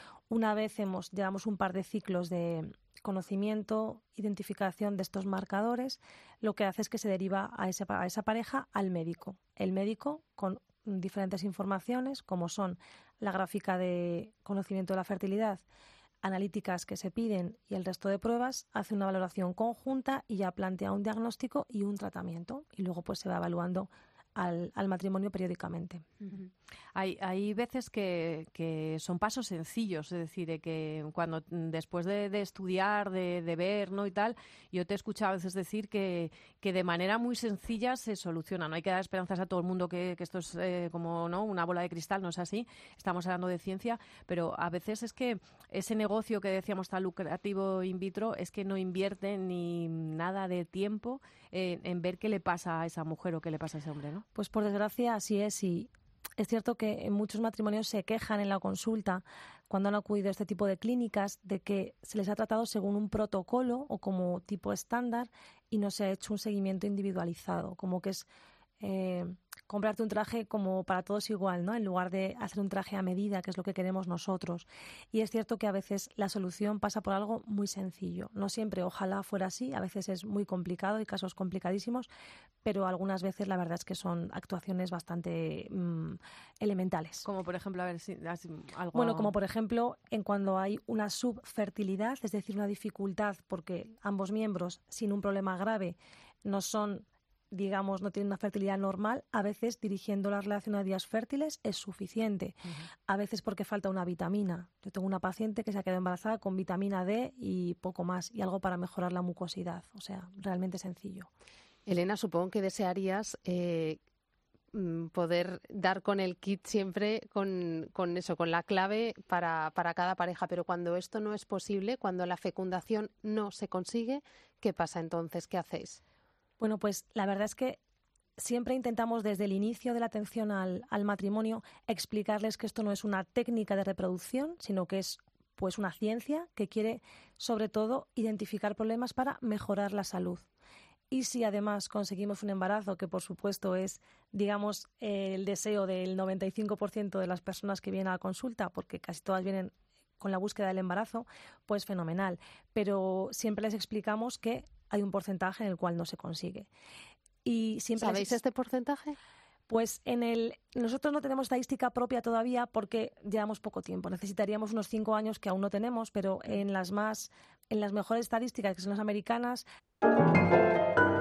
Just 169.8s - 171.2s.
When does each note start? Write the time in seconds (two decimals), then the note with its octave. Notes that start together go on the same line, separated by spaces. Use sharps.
170.02 A#3 D4 G#4 D#5 E5 G#5
170.17 E3 B3 G4 C#5
170.34 G1 F3 C7 D#7
170.51 F4 A4 C5 E5 F5
170.75 D#5
170.97 G2 E4 A#4 F#6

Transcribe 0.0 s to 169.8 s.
Una vez hemos, llevamos un par de ciclos de conocimiento, identificación de estos marcadores, lo que hace es que se deriva a esa, a esa pareja al médico. El médico, con diferentes informaciones, como son la gráfica de conocimiento de la fertilidad, analíticas que se piden y el resto de pruebas, hace una valoración conjunta y ya plantea un diagnóstico y un tratamiento. Y luego pues se va evaluando al, matrimonio periódicamente. hay, hay, veces que, que, son pasos sencillos, es decir, que cuando después de, estudiar, de, ver ¿no? y tal, yo te he escuchado a veces decir que, que de manera muy sencilla se soluciona. No hay que dar esperanzas a todo el mundo que, esto es eh, como ¿no? una bola de cristal, no es así. Estamos hablando de ciencia, pero a veces es que ese negocio que decíamos tan lucrativo in vitro es que no invierte ni nada de tiempo en ver qué le pasa a esa mujer o qué le pasa a ese hombre, ¿no? Pues por desgracia así es. Y es cierto que muchos matrimonios se quejan en la consulta cuando han acudido a este tipo de clínicas de que se les ha tratado según un protocolo o como tipo estándar y no se ha hecho un seguimiento individualizado, como que es eh, comprarte un traje como para todos igual, ¿no? En lugar de hacer un traje a medida, que es lo que queremos nosotros. Y es cierto que a veces la solución pasa por algo muy sencillo. No siempre, ojalá fuera así, a veces es muy complicado y casos complicadísimos, pero algunas veces la verdad es que son actuaciones bastante mm, elementales. Como por ejemplo, a ver si algo... Bueno, como por ejemplo, en cuando hay una subfertilidad, es decir, una dificultad porque ambos miembros sin un problema grave no son digamos, no tiene una fertilidad normal, a veces dirigiendo la relación a días fértiles es suficiente. A veces porque falta una vitamina. Yo tengo una paciente que se ha quedado embarazada con vitamina D y poco más, y algo para mejorar la mucosidad. O sea, realmente sencillo. Elena, supongo que desearías eh, mm, poder dar con el kit siempre con, con eso, con la clave para, para, cada pareja. Pero cuando esto no es posible, cuando la fecundación no se consigue, ¿qué pasa entonces? ¿Qué hacéis? Bueno, pues la verdad es que siempre intentamos desde el inicio de la atención al, matrimonio explicarles que esto no es una técnica de reproducción, sino que es pues una ciencia que quiere sobre todo identificar problemas para mejorar la salud. Y si además conseguimos un embarazo, que por supuesto es, digamos, el deseo del 95% de las personas que vienen a la consulta, porque casi todas vienen con la búsqueda del embarazo, pues fenomenal. Pero siempre les explicamos que hay un porcentaje en el cual no se consigue. Y siempre ¿Sabéis este porcentaje? Pues en el nosotros no tenemos estadística propia todavía porque llevamos poco tiempo. Necesitaríamos unos cinco años que aún no tenemos, pero en las más en las mejores estadísticas, que son las americanas,